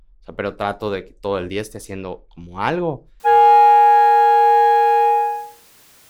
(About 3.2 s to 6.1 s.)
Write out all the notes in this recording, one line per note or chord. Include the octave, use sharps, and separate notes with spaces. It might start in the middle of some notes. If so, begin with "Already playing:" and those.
A#4 G#5